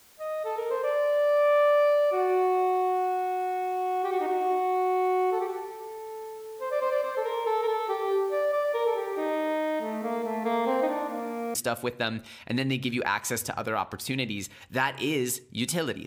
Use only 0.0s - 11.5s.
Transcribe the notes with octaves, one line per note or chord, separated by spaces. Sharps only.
D#5
A4
A#4
C5
D5
F#4
G4
F#4
D#4
F#4
A4
G4
A4
C5
D5
C5
D5
C5
A4
A#4
A4
A#4
A4
G4
D5
D5
A#4
A4
G4
D#4
A3
A#3
A3
A#3
C4
D#4
D4
A#3